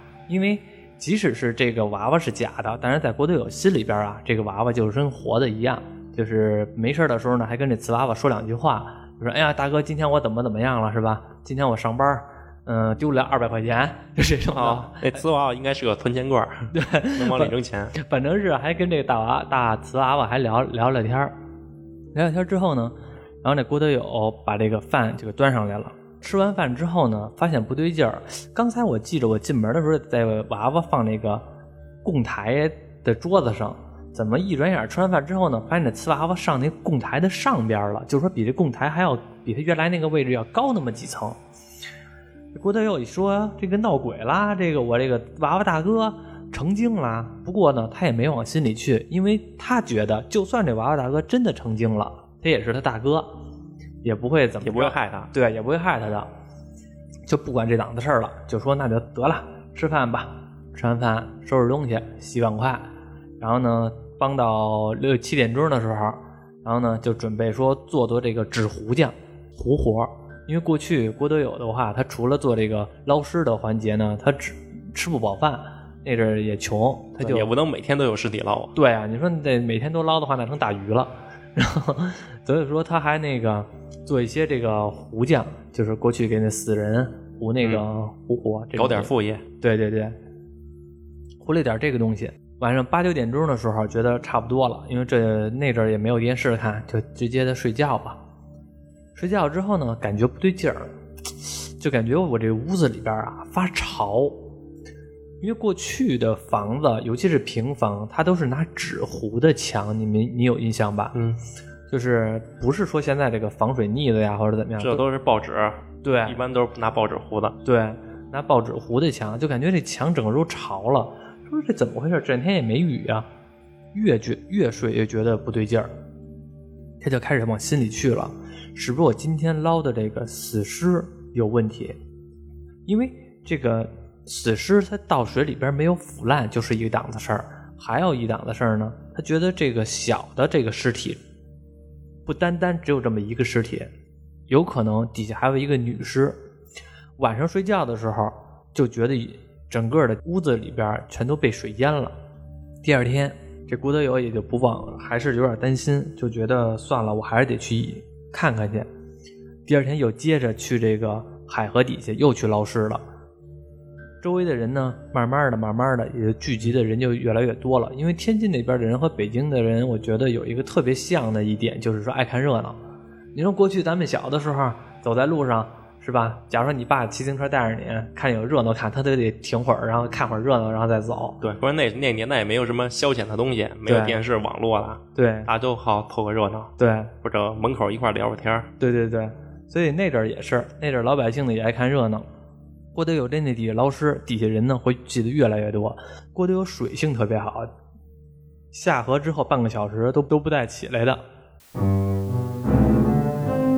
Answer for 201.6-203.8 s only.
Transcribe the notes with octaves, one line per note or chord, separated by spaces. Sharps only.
G2
B2
C#2 B2 E3 G#3 A3 C4
D3
G#1 C4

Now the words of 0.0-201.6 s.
因为即使是这个娃娃是假的，但是在郭德友心里边啊，这个娃娃就是跟活的一样，就是没事的时候呢，还跟这瓷娃娃说两句话，就说：“哎呀，大哥，今天我怎么怎么样了，是吧？今天我上班，嗯、丢了二百块钱，就这种的。啊，那瓷娃娃应该是个存钱罐，对，能往里扔钱。反正是还跟这个大娃大瓷娃娃还聊聊聊天儿聊聊天儿之后呢，然后那郭德友把这个饭就给端上来了。吃完饭之后呢，发现不对劲儿。刚才我记着我进门的时候，在娃娃放那个供台的桌子上，怎么一转眼吃完饭之后呢，发现这瓷娃娃上那供台的上边了，就是说比这供台还要比他原来那个位置要高那么几层。郭德佑一说这个闹鬼啦，这个我这个娃娃大哥成精啦。不过呢，他也没往心里去，因为他觉得就算这娃娃大哥真的成精了，他也是他大哥，也不会怎么也不会害他。对，也不会害他的，就不管这档子事儿了，就说那就得了，吃饭吧。吃完饭收拾东西，洗碗筷，然后呢，帮到六七点钟的时候，然后呢就准备说做做这个纸糊匠糊活。因为过去郭德友的话，他除了做这个捞尸的环节呢，他只吃不饱饭，那阵儿也穷，他就也不能每天都有尸体捞。对啊，你说你得每天都捞的话，那成打鱼了。然后所以说他还那个做一些这个糊匠，就是过去给那死人糊那个糊活，这个搞点副业，对对对，糊了点这个东西。晚上八九点钟的时候，觉得差不多了，因为这那阵儿也没有电视看，就直接的睡觉吧。睡觉之后呢，感觉不对劲儿，就感觉我这屋子里边啊发潮。因为过去的房子，尤其是平房，它都是拿纸糊的墙，你们你有印象吧？嗯，就是不是说现在这个防水腻子呀，或者怎么样？这都是报纸，对一般都是拿报纸糊的。对，拿报纸糊的墙，就感觉这墙整个都潮了。说这怎么回事？这两天也没雨啊，越觉越睡越觉得不对劲儿，他就开始往心里去了，是不是我今天捞的这个死尸有问题？因为这个死尸它到水里边没有腐烂，就是一档子事儿。还有一档子事儿呢，他觉得这个小的这个尸体，不单单只有这么一个尸体，有可能底下还有一个女尸。晚上睡觉的时候，就觉得整个的屋子里边全都被水淹了。第二天，这郭德友也就不忘，还是有点担心，就觉得算了，我还是得去看看去。第二天又接着去这个海河底下又去捞尸了。周围的人呢，慢慢的、慢慢的，也聚集的人就越来越多了。因为天津那边的人和北京的人，我觉得有一个特别像的一点，就是说爱看热闹。你说过去咱们小的时候走在路上，是吧？假如说你爸骑自行车带着你，看有热闹看，他都得停会儿，然后看会儿热闹，然后再走。对，不是那那年代也没有什么消遣的东西，没有电视、网络了，对大家都好凑个热闹，对或者门口一块聊会儿天儿。对对对，所以那阵儿也是，那阵儿老百姓呢也爱看热闹。郭德友在那底下捞尸，底下人呢会记得越来越多。郭德友水性特别好，下河之后半个小时都都不带起来的。